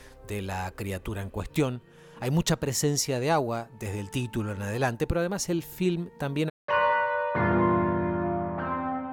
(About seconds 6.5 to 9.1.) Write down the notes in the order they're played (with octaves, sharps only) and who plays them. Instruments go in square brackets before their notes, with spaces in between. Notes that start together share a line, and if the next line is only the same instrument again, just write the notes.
[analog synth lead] B4 [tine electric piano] D5 A#5 F#6 [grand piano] C6 C#6
[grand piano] E2 G2 A#2 [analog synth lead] F4
[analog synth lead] C4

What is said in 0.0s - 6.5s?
de la criatura en cuestión. Hay mucha presencia de agua desde el título en adelante, pero además el film también